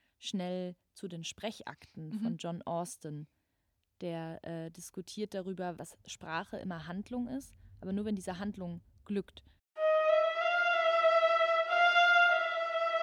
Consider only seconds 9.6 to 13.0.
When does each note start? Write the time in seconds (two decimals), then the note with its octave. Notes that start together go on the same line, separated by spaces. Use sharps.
9.78 D#5
10.09 E5
10.41 F5
10.73 E5
11.69 F5
12.32 E5